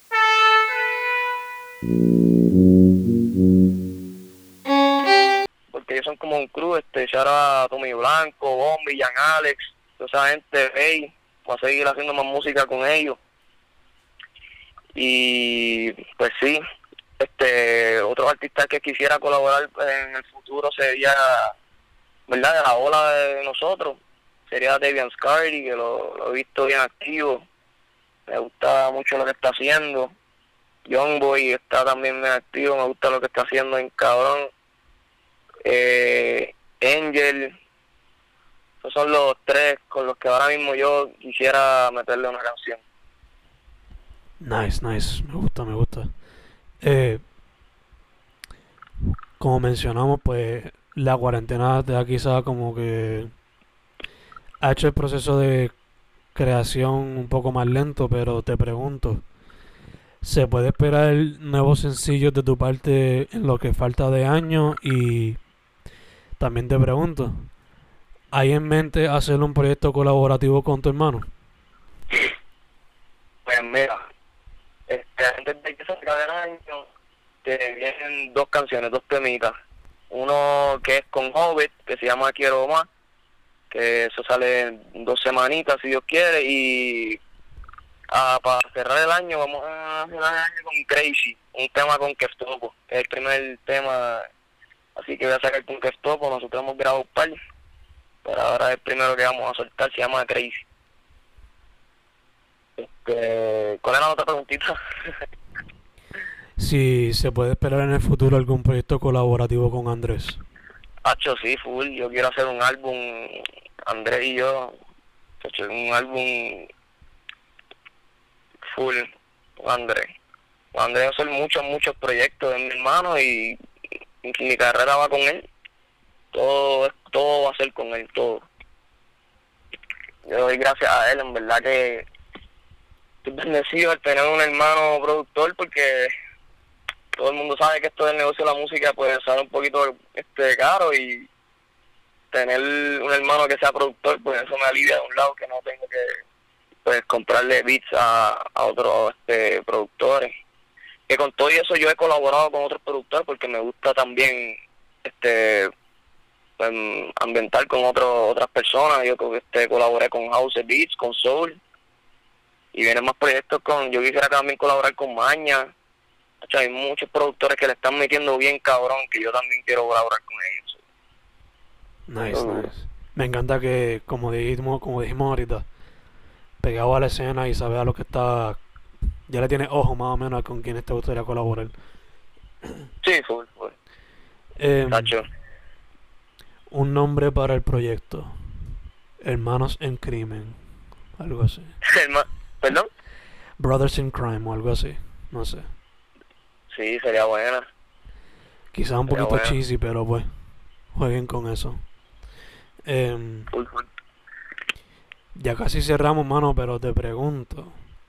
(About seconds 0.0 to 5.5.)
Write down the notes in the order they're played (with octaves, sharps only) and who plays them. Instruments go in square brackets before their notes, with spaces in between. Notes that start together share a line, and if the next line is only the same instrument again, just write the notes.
[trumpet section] A4
B4
[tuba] A#1
F#2
A#2
F#2
[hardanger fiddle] C#4
G4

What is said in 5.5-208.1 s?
porque ellos son como un crew, este, Shara, Tommy Blanco, Bombi, Jan Alex, toda esa gente, hey, voy a seguir haciendo más música con ellos. Y pues sí, este, otros artistas que quisiera colaborar en el futuro sería, ¿verdad?, de la ola de nosotros, sería Devian Scardy, que lo, he visto bien activo. Me gusta mucho lo que está haciendo. Young Boy está también bien activo, me gusta lo que está haciendo en cabrón. Eh, Angel, esos son los tres con los que ahora mismo yo quisiera meterle una canción. Nice, nice, me gusta, me gusta. Eh, como mencionamos, pues la cuarentena te da quizá como que ha hecho el proceso de creación un poco más lento, pero te pregunto, ¿se puede esperar nuevos sencillos de tu parte en lo que falta de año? Y también te pregunto, ¿hay en mente hacer un proyecto colaborativo con tu hermano? Pues mira, este, antes de que se acabe el año, te vienen dos canciones, dos temitas. Uno que es con Hobbit, que se llama Quiero Más, que eso sale en dos semanitas, si Dios quiere, y ah, para cerrar el año vamos a cerrar el año con Crazy, un tema con Keftopo, es el primer tema, así que voy a sacar con Keftopo, nosotros hemos grabado un par, pero ahora el primero que vamos a soltar se llama Crazy. Este, ¿Cuál era la otra preguntita? Si se puede esperar en el futuro algún proyecto colaborativo con Andrés. Hacho, sí, full. Yo quiero hacer un álbum, Andrés y yo, hacho, un álbum full con Andrés. Con Andrés hacer muchos, muchos proyectos de mi hermano y, y mi carrera va con él. Todo, todo va a ser con él, todo. Yo doy gracias a él, en verdad que estoy bendecido al tener un hermano productor porque todo el mundo sabe que esto del negocio de la música puede ser un poquito este caro y tener un hermano que sea productor pues eso me alivia de un lado que no tengo que pues comprarle beats a, a otros este, productores. Que con todo eso yo he colaborado con otros productores porque me gusta también este pues, ambientar con otros otras personas. Yo este colaboré con House Beats con Soul. Y vienen más proyectos con yo quisiera también colaborar con Maña. O sea, hay muchos productores que le están metiendo bien cabrón que yo también quiero colaborar con ellos. Nice, nice. Me encanta que, como dijimos, como dijimos ahorita, pegado a la escena y saber a lo que está, ya le tienes ojo más o menos a con quienes te gustaría colaborar. Sí, full, full. Em, un nombre para el proyecto. Hermanos en crimen. Algo así. ¿Perdón? Brothers in crime o algo así. No sé. Sí, sería buena. Quizás un Sería poquito bueno. cheesy, pero pues. Jueguen con eso. Full. ya casi cerramos, mano, pero te pregunto.